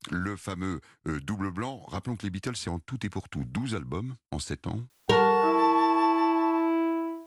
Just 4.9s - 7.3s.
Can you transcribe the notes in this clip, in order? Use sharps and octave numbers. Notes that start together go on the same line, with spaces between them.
A#4 F#5 A5 C#6
E4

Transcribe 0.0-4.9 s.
le fameux euh, double blanc. Rappelons que les Beatles, c'est en tout et pour tout 12 albums en 7 ans,